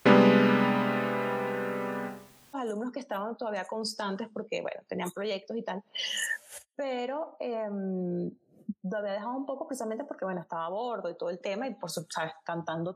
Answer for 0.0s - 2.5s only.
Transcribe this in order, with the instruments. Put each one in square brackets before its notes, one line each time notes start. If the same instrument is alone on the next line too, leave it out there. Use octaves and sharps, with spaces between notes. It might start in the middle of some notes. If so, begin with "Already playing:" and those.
[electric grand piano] C3 G3 G#3 B3 D4